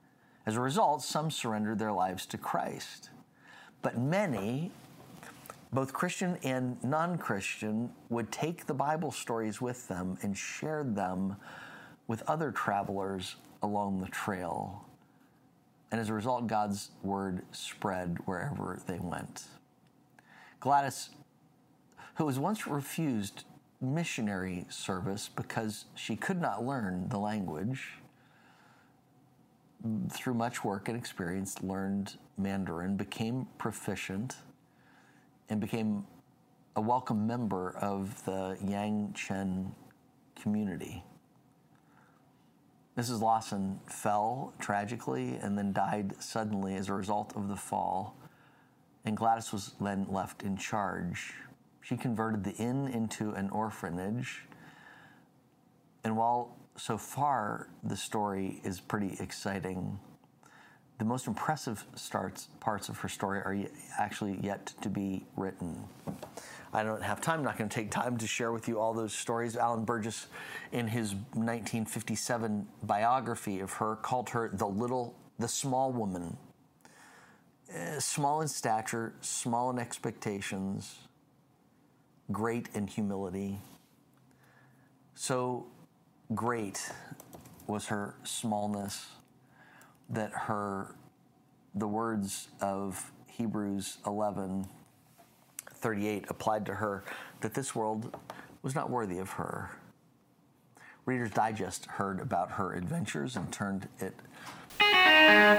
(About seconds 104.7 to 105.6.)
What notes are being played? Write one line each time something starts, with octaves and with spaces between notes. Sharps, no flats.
G#4
F#4
D#4
G#3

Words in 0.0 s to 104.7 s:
As a result, some surrendered their lives to Christ. But many both Christian and non Christian, would take the Bible stories with them and share them with other travelers along the trail. And as a result, God's word spread wherever they went. Gladys, who was once refused missionary service because she could not learn the language, through much work and experience, learned Mandarin, became proficient and became a welcome member of the Yang Chen community. Mrs. Lawson fell tragically and then died suddenly as a result of the fall, and Gladys was then left in charge. She converted the inn into an orphanage, and while so far the story is pretty exciting, the most impressive starts, parts of her story are actually yet to be written. I don't have time, I'm not going to take time to share with you all those stories. Alan Burgess, in his 1957 biography of her, called her the little, the small woman. uh, small in stature, small in expectations, great in humility. So great was her smallness that her the words of Hebrews 11 38 applied to her that this world was not worthy of her. Reader's Digest heard about her adventures and turned it